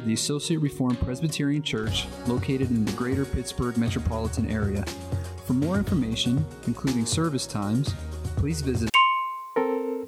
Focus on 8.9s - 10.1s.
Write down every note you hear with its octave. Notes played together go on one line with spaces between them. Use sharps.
C6 C#7 F7
C4 A4 A#4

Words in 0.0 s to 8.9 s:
of the Associate Reformed Presbyterian Church located in the greater Pittsburgh metropolitan area. For more information, including service times, please visit